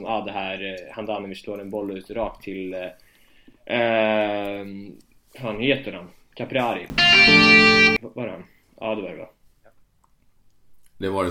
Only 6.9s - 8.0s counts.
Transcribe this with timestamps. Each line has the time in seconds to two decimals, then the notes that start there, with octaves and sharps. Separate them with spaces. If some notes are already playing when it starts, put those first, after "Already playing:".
Already playing: D#3 A3 C4
6.99 F4
7.13 G4
7.27 A2 F3 A3 D4 A4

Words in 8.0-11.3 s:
var det han? Ja det var det va? Det var det